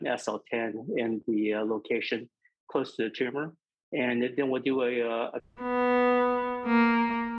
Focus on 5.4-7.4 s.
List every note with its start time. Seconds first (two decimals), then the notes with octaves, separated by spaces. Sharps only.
5.62 B3
6.66 A#3